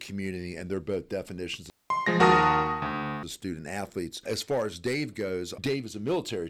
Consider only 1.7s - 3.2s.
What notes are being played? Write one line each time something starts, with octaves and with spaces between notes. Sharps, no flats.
C6
F3 G#3 A#6
D#2 F#4 A#4 A5 D#6 A#6
D2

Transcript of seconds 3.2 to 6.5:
of student athletes. As far as Dave goes, Dave is a military